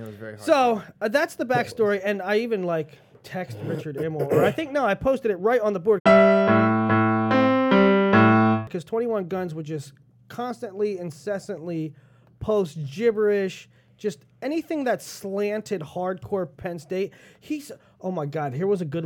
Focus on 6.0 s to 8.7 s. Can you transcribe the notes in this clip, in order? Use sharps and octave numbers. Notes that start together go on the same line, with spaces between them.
G3 E5
A2
A2
C4
G3
A2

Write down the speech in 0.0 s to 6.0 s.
it was very hard. So uh, that's the backstory, and I even like text Richard Immel, or I think no, I posted it right on the board